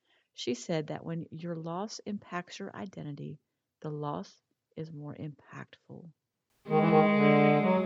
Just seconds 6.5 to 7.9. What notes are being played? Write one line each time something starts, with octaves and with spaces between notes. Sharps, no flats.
D#3 G#3
E3
D#3
D3
F#3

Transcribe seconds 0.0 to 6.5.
She said that when your loss impacts your identity, the loss is more impactful.